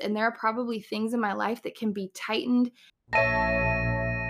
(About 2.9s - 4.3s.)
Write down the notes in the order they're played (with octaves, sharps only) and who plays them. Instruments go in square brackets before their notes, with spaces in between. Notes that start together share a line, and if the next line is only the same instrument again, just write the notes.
[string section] A#1 [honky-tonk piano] C#5 E5 A5 [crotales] A#6 D#7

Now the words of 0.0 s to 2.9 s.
And there are probably things in my life that can be tightened